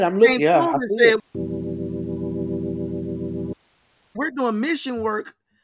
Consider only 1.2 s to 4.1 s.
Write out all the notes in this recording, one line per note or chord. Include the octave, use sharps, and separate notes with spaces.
F2 B2 E3 G3